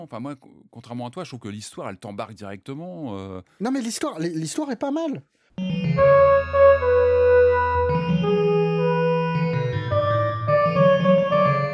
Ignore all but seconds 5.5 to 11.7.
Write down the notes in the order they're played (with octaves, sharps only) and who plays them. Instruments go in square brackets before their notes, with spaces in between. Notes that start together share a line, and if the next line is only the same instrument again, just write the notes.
[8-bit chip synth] F#3
E3
C#3
[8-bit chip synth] E2 [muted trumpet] C#5
[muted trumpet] C#5
B4
[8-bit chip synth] D3
E3
F#3
[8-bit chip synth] E3 [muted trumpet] G#4
[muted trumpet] B4
[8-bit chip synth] D3
B2
G#2
[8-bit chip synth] G#2 [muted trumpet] D5
[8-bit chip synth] A2
[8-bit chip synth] D3 [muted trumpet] D5
[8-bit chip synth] E3
[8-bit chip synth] F#3 [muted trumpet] C#5
[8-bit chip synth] E3
[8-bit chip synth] F#3 [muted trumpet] C#5
[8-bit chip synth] F#3
[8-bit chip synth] D3 [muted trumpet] D5
[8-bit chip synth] C#3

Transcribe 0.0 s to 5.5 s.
Enfin moi co- contrairement à toi je trouve que l'histoire elle t'embarque directement Non, mais l'histoire, l'histoire est pas mal.